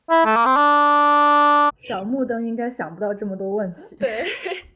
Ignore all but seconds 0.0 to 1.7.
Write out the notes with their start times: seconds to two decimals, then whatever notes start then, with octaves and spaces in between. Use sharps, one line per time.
0.10 E4
0.25 A3
0.36 A#3
0.46 C4
0.56 D4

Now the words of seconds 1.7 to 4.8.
小木灯应该想不到这么多问题。对，